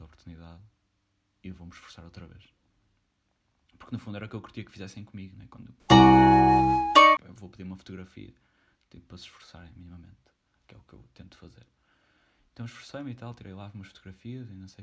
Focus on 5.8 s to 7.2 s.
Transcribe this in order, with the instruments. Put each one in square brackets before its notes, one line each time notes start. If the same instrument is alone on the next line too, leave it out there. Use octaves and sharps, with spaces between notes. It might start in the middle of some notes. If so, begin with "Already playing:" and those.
[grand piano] C2 [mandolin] F#4 D5 A#5 [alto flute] G#5
[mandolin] D#4 D5 C#6